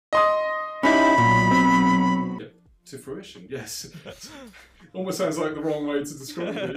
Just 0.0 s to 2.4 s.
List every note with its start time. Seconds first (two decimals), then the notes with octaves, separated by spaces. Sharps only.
0.13 D#5 C6 D#6
0.83 C#4 D#4 E4 G4 B5
1.18 B1 A#2 F#3
1.51 C4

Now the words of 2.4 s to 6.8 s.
yeah, to fruition. Yes, almost sounds like the wrong way to describe it.